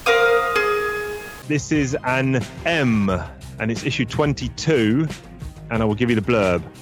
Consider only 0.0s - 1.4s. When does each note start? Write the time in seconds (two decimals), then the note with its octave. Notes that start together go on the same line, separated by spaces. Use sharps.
0.06 A#4 C5 F5 D#6
0.56 G#4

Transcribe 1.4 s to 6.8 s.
This is an M, and it's issue 22. And I will give you the blurb.